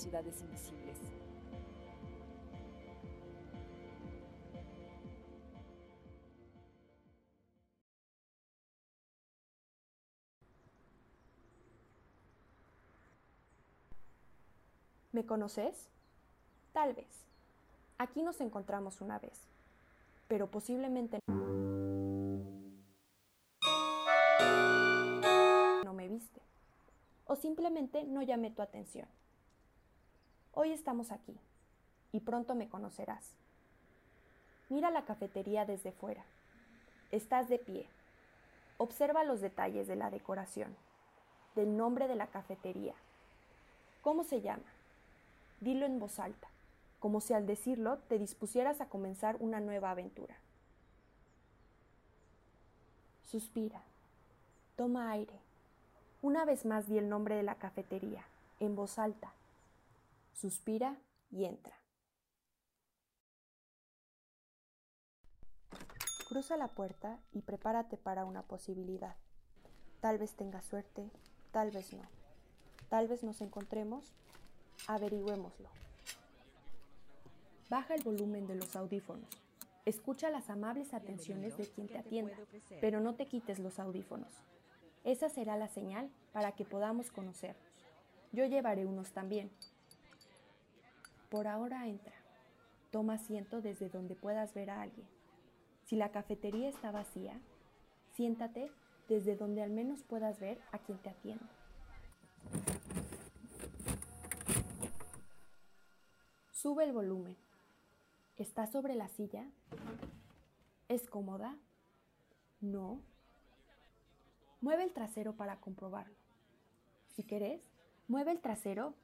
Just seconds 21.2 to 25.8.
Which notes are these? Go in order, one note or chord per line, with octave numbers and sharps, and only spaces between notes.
G2
D#4 C#5 D#6
D5 E5 F#5
B1 G#4 F5 D6 F#6
F#4 A4 D#5 G#5